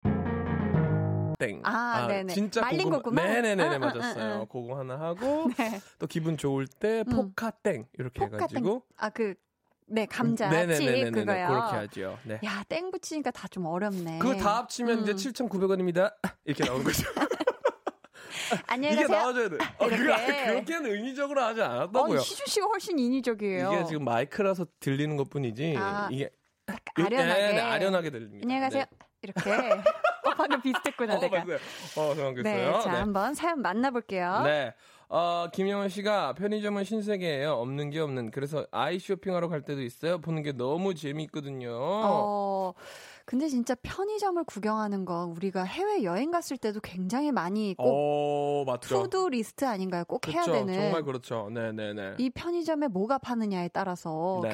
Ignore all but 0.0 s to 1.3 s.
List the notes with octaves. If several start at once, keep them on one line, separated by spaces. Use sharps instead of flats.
F2 D3 G#3
A#3
F2 D3 A#3
G#3
D#3
G#2 D#3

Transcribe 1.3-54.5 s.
땡. 아, 네네. 진짜 말린 고구마? 네네네, 응, 응, 맞았어요. 응, 응. 그거 하나 하고. 네. 음. 또 기분 좋을 때 포카 땡. 이렇게 포카땡. 해가지고. 아, 그, 네, 감자, 네네네네네, 칩, 그거요. 그렇게 하죠. 네. 야, 땡 붙이니까 다 좀 어렵네. 그거 다 합치면 음. 이제 7,900원입니다. 이렇게 나오는 거죠. 안녕히 이게 가세요. 나와줘야 돼. 어, 그거, 이렇게. 그렇게는 의미적으로 하지 아니, 않았다고요. 희준 씨가 훨씬 인위적이에요. 이게 지금 마이크라서 들리는 것 뿐이지. 아, 이게. 아련하게. 네, 네, 아련하게 들립니다. 안녕히 가세요. 네. 이렇게. 어, 방금 비슷했구나, 어, 내가. 맞아요. 어, 정확했어요. 네, 자, 한번 사연 만나볼게요. 네. 어, 김영원 씨가 편의점은 신세계예요. 없는 게 없는. 그래서 아이 쇼핑하러 갈 때도 있어요. 보는 게 너무 재미있거든요. 어, 근데 진짜 편의점을 구경하는 거 우리가 해외 여행 갔을 때도 굉장히 많이 꼭 어, 맞죠. to-do list 아닌가요? 꼭 해야 그쵸, 되는. 정말 그렇죠. 네, 네, 네. 이 편의점에 뭐가 파느냐에 따라서 네.